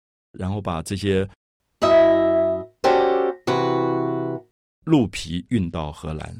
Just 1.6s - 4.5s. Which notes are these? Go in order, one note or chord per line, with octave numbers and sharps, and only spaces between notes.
F#2 E4 D#5 E5
C#4 D4 F#4 G4 A4 C5
C3 E3 F#4 B4